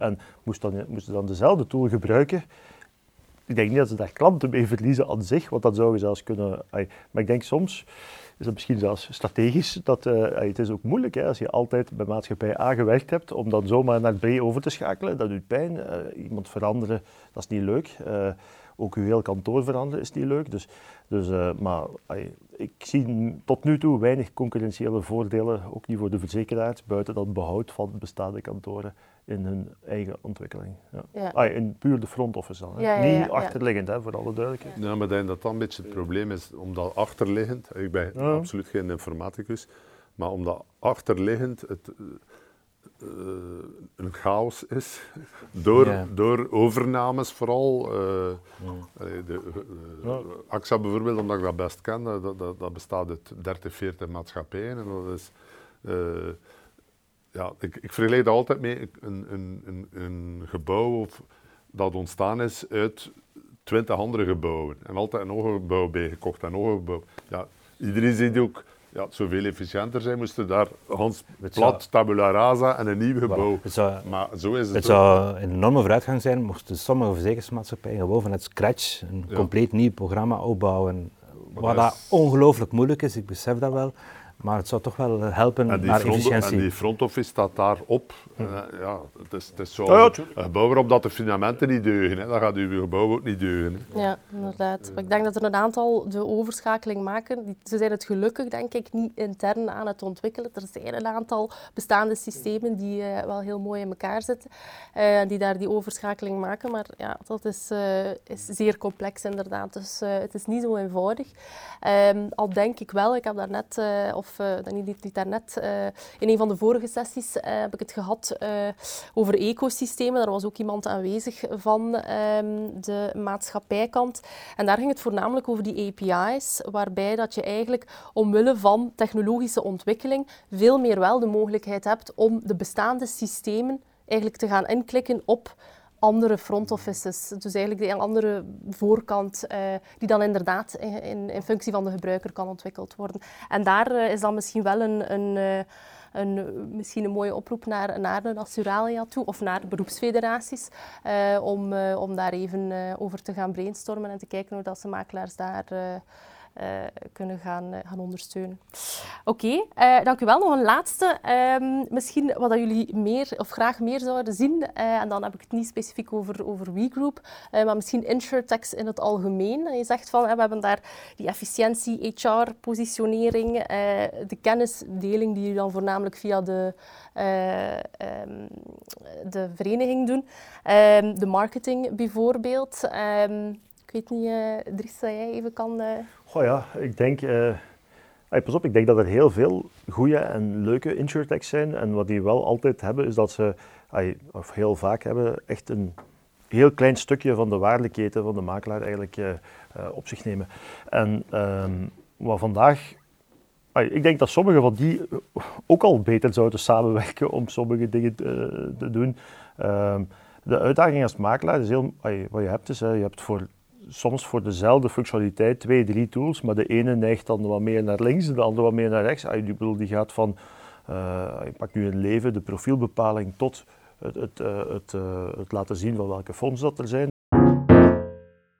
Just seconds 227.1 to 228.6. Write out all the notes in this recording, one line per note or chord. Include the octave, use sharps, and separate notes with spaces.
E2 C#3 F3
F2 C3 F3 A#3 D#4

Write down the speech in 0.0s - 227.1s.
En moesten dan, moesten dan dezelfde tool gebruiken. Ik denk niet dat ze daar klanten mee verliezen aan zich, want dat zouden zelfs kunnen. Maar ik denk soms is dat misschien zelfs strategisch. Dat, uh, het is ook moeilijk hè, als je altijd bij maatschappij A gewerkt hebt, om dan zomaar naar B over te schakelen. Dat doet pijn. Uh, iemand veranderen, dat is niet leuk. Ook uw heel kantoor veranderen is niet leuk. Dus, dus, uh, maar ik zie tot nu toe weinig concurrentiële voordelen, ook niet voor de verzekeraars, buiten dat behoud van bestaande kantoren in hun eigen ontwikkeling. Ja. Ah, in puur de front office dan. Hè. Niet achterliggend, hè, voor alle duidelijkheid. Ja, maar ik denk dat dat een beetje het probleem is, omdat achterliggend, ik ben absoluut geen informaticus, maar omdat achterliggend het uh, een chaos is, door, door overnames vooral. Uh, de, AXA bijvoorbeeld, omdat ik dat best ken, dat, dat, dat bestaat uit 30, 40 maatschappijen en dat is ja, ik, ik vergelijk dat altijd mee een, een, een, een gebouw of, dat ontstaan is uit twintig andere gebouwen. En altijd nog een gebouw bijgekocht en nog een gebouw. Ja, iedereen ziet ook ja, het zou veel efficiënter zijn, moesten daar Hans plat, tabula rasa en een nieuw gebouw. zou, maar zo is het. Het zou een enorme vooruitgang zijn moesten sommige verzekeringsmaatschappijen gewoon van het scratch een compleet nieuw programma opbouwen. Wat dat ongelooflijk moeilijk is, ik besef dat wel. Maar het zou toch wel helpen naar efficiëntie. En die front office staat daarop. Hm. ja, het is, het is zo ja, een gebouw waarop dat de fundamenten niet deugen. Hè. Dan gaat uw gebouw ook niet deugen. Hè. Ja, inderdaad. Maar ik denk dat er een aantal de overschakeling maken. Ze zijn het gelukkig, denk ik, niet intern aan het ontwikkelen. Er zijn een aantal bestaande systemen die uh, wel heel mooi in elkaar zitten. Uh, die daar die overschakeling maken. Maar ja, dat is, uh, is zeer complex inderdaad. Dus het is niet zo eenvoudig. Um, al denk ik wel, ik heb daar net... of of dan niet, daarnet, uh, in een van de vorige sessies uh, heb ik het gehad over ecosystemen. Daar was ook iemand aanwezig van um, de maatschappijkant. En daar ging het voornamelijk over die API's, waarbij dat je eigenlijk omwille van technologische ontwikkeling veel meer wel de mogelijkheid hebt om de bestaande systemen eigenlijk te gaan inklikken op andere front offices. Dus eigenlijk de andere voorkant, uh, die dan inderdaad in, in, functie van de gebruiker kan ontwikkeld worden. En daar uh, is dan misschien wel een, een, uh, een, misschien een mooie oproep naar, naar de Naturalia toe of naar beroepsfederaties om, om daar even over te gaan brainstormen en te kijken hoe dat ze makelaars daar kunnen gaan, uh, gaan ondersteunen. Oké, okay, uh, dank u wel. Nog een laatste. Um, misschien wat jullie meer of graag meer zouden zien, en dan heb ik het niet specifiek over, over WeGroup, maar misschien InsurTechs in het algemeen. En je zegt van, we hebben daar die efficiëntie, HR-positionering, de kennisdeling die jullie dan voornamelijk via de, um, de vereniging doen, um, de marketing bijvoorbeeld. Ik weet niet, uh, Dries, dat jij even kan... Goh ja, ik denk... Uh, pas op, ik denk dat er heel veel goede en leuke insurtechs zijn. En wat die wel altijd hebben, is dat ze, of heel vaak hebben, echt een heel klein stukje van de waardeketen van de makelaar eigenlijk op zich nemen. En um, wat vandaag ik denk dat sommige van die ook al beter zouden samenwerken om sommige dingen te, te doen. Ehm, de uitdaging als makelaar is heel, wat je hebt is, je hebt voor soms voor dezelfde functionaliteit twee, drie tools, maar de ene neigt dan wat meer naar links, de andere wat meer naar rechts. Ah, die, bedoel, die gaat van, uh, je pakt nu een leven, de profielbepaling, tot het, het, uh, het, uh, het, laten zien van welke fondsen dat er zijn.